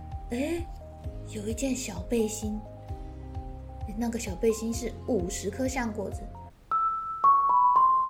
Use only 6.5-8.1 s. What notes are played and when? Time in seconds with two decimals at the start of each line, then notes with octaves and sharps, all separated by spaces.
6.71 E6
7.24 C#6
7.49 B5
7.76 C6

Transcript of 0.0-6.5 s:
诶，有一件小背心，那个小背心是五十颗橡果子，